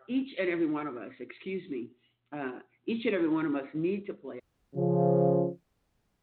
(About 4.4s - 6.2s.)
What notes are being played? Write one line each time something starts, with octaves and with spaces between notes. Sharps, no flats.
C#3 F3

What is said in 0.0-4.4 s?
each and every one of us, excuse me, uh, each and every one of us need to play